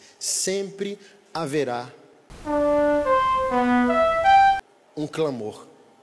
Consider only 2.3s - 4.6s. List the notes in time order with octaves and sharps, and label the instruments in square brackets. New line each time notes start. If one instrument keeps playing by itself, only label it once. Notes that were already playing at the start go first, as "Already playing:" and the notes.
[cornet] D4
C5
B3
E5
G5